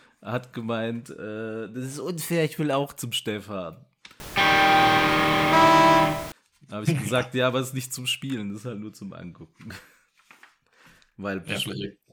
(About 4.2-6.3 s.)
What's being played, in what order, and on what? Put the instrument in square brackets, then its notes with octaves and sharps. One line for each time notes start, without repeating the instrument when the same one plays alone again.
[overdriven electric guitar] D#3 G3 [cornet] G5
[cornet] E4